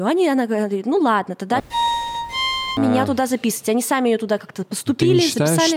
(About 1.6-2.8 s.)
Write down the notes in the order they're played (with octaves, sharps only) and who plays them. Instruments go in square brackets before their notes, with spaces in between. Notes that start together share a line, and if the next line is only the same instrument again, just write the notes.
[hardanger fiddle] A#5
C6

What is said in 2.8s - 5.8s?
меня туда записывать. Они сами ее туда как-то Ты поступили, не считаешь, записали.